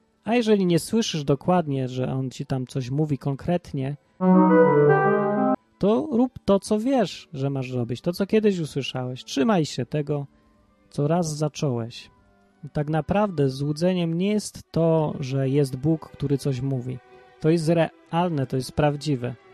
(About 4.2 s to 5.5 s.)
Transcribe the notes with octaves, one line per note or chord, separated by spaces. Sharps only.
F#3
D#4
B4
D3
G4
G#3
C4